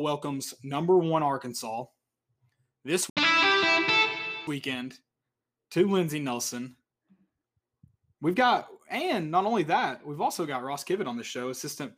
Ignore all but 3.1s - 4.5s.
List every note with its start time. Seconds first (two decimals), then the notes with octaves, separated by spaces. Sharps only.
3.18 D4
3.24 E4
3.43 G4
3.63 E4
3.89 A4